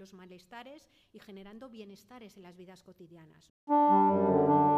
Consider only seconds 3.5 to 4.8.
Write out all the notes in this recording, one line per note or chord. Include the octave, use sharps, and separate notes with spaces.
D4
G3
F#2
D3
D4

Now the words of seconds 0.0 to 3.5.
los malestares y generando bienestares en las vidas cotidianas.